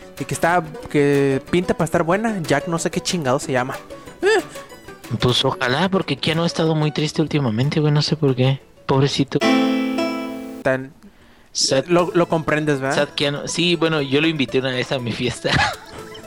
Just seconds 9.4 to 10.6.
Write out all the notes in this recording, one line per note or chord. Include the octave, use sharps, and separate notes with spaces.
E3 A3 C4 E4
E4